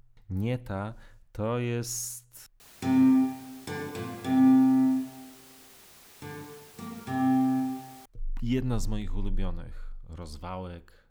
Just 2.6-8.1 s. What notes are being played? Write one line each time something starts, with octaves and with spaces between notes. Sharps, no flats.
C3
D3
A#2
C3
D3
A#3
C3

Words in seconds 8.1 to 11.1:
jedna z moich ulubionych rozwałek,